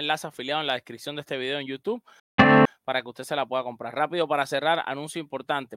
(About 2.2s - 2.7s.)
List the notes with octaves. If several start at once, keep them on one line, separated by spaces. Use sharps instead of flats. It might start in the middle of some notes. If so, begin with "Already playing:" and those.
D3 A3 C4 D5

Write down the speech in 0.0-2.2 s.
enlace afiliado en la descripción de este video en YouTube